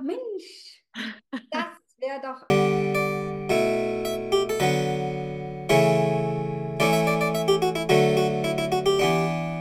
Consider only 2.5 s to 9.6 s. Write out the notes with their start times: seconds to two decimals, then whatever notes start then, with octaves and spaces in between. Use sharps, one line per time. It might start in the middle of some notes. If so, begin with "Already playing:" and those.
Already playing: D3 G3 B3 D4
2.95 D5
3.49 B2 A3 E4
4.05 E5
4.32 G4
4.49 A4
4.60 D3 F#3 B3 B4
5.69 C#3 E3 A3 C#4 E4 C#5
6.80 E3 A3 C#4 E4 D5
6.93 E5
7.07 D5
7.21 D5
7.35 E5
7.48 G4
7.62 F#4
7.75 E4
7.89 D3 F#3 A3 F#4
8.17 F#4
8.44 E4
8.58 E4
8.72 F#4
8.86 G4
8.99 E3 B3 D4